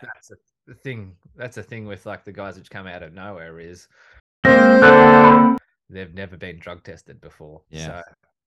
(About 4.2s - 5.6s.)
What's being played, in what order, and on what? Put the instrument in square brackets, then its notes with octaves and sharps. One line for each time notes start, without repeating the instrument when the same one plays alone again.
[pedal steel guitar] G#3 A#3 C4 [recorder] C5 [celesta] A#6
[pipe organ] D3 A4 [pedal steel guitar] A#3 C4 F#5 [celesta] F#6
[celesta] B5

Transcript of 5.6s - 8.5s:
they've never been drug tested before. Yeah. So